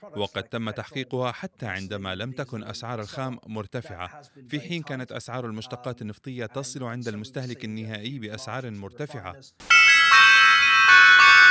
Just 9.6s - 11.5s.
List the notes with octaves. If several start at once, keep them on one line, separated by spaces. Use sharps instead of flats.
E6 F6 B6 C#7 E7
F6 G#6 B6
C#6 E6 G6 A#6 D#7
D#7
C#6 F#6 A6 C#7 D#7
C#6 D6 G6 C#7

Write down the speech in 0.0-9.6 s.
وقد تم تحقيقها حتى عندما لم تكن أسعار الخام مرتفعة. في حين كانت أسعار المشتقات النفطية تصل عند المستهلك النهائي بأسعار مرتفعة.